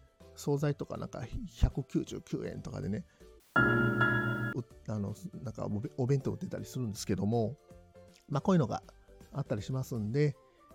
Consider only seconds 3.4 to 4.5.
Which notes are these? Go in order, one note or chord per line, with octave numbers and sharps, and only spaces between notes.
B1 A#2 G#3 F6 G#6
F6 G#6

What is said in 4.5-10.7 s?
あのなんかお弁当売ってたりするんですけども、まあこういうのがあったりしますんで、